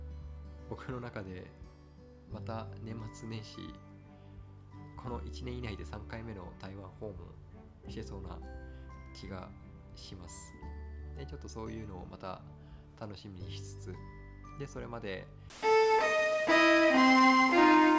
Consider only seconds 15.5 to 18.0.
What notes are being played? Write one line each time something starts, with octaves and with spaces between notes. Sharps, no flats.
A4
D#5
E4 D#5
C4 C6
D#4 F4